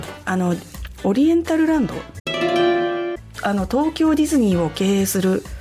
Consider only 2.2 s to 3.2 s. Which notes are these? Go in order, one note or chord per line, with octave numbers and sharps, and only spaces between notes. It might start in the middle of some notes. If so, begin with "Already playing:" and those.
E5
D5
F4
D5
G5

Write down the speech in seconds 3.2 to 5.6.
あの東京ディズニーを経営する